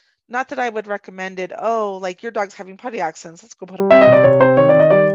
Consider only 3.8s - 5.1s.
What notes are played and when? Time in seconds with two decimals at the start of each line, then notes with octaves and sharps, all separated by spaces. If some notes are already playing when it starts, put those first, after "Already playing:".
Already playing: G3
3.91 C4 E5
4.01 D#5
4.07 C3
4.13 D5
4.24 C3 C#5
4.40 C4 C5
4.57 D#3 C#5
4.69 D#3 D5
4.79 D#5
4.90 G3 D5